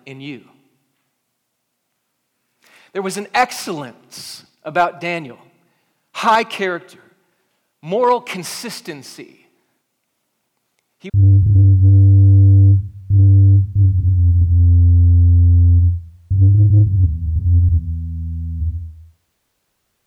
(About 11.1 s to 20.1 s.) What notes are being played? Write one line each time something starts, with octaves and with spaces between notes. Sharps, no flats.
G2
F#2
G2
F#2
G2
G2
G2
F#2
F2
F#2
F2
F2
F#2
G2
G#2
G#2
F#2
E2
F2
E2